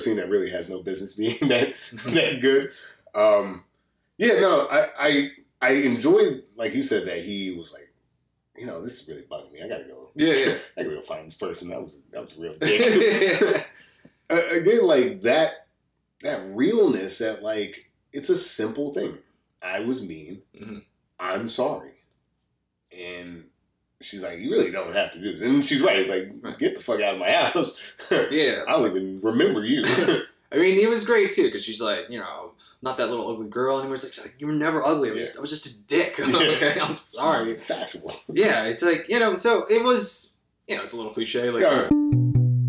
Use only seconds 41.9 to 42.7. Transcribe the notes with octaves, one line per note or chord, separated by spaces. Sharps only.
D4
B2
B2